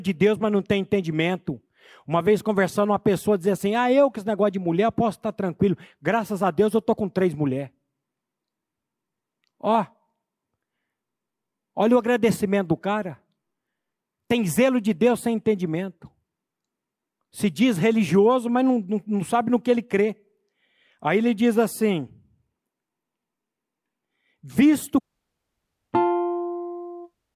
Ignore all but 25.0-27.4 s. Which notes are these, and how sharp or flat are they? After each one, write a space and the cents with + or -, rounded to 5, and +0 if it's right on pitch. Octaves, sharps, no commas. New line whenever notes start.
F4 +0 A5 +0